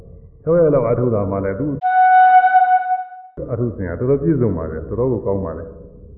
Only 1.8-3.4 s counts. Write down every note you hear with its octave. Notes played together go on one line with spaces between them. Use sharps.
F#5